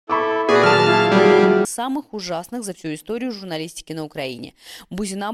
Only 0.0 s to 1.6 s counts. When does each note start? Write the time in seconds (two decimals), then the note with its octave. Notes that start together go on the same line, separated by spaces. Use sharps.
0.10 E4 A4 B5 C#6 D6
0.49 A#2 F#4 G#4 B4 D5
0.63 D#3 F#3 G#4 A5 F6
0.87 E4 F4 F5
1.12 F#3 G3 F#4 G#4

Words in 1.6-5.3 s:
самых ужасных за всю историю журналистики на Украине. Бузина